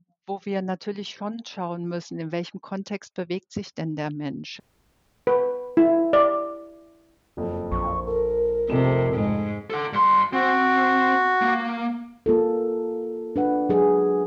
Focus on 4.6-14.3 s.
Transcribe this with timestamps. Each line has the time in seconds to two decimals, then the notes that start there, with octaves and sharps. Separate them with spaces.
5.27 B4
5.77 E4
6.13 D5
7.37 F#1 F2
7.72 A#1 C#6
8.07 A4 A#4
8.70 F1 F2 C3 E7
9.13 G#2 G#3
9.70 A4 F#5
9.93 G2 C6
10.33 C4 F#4
11.42 A#3
12.26 A#3 F4 A4
13.36 D4 B4 F#5
13.69 F#3 G#4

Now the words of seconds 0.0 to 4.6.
wo wir natürlich schon schauen müssen, in welchem Kontext bewegt sich denn der Mensch?